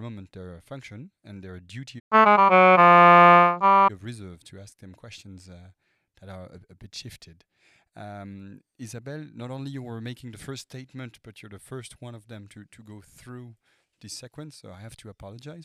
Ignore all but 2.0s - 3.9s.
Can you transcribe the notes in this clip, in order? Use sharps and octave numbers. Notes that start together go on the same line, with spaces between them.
A3
G#3
G3
F#3
F3
G3